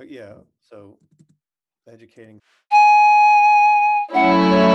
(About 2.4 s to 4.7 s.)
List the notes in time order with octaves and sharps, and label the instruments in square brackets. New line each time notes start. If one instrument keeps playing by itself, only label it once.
[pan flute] G#5
[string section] F#3 A3 C#4 E4 [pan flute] F#5
[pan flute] C#5